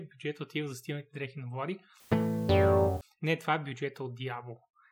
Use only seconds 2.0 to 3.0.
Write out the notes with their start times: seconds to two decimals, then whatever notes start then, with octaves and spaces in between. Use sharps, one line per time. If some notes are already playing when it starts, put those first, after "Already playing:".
2.11 A2 E3 A3
2.49 F#2 G3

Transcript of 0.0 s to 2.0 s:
Бюджет отива за стилните дрехи на Влади.